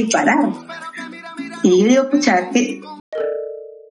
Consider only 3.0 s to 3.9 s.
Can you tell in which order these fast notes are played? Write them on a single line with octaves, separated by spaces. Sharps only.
D#5 A#4 A4 D5